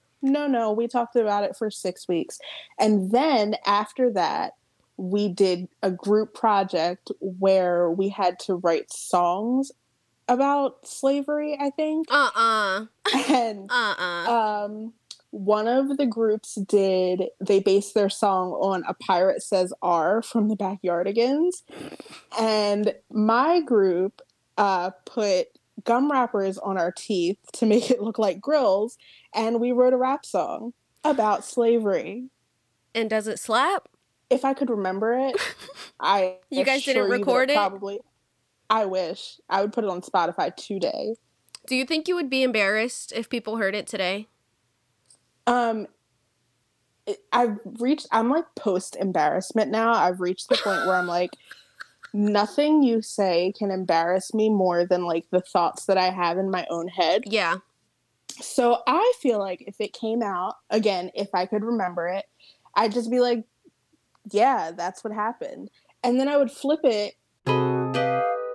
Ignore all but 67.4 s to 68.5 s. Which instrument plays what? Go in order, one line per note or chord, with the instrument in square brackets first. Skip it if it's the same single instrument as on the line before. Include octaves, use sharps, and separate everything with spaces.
[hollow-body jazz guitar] C3 B5 [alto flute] F#4 [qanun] G#4 A4 D#5
[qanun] G4 B4 D#5 [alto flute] F5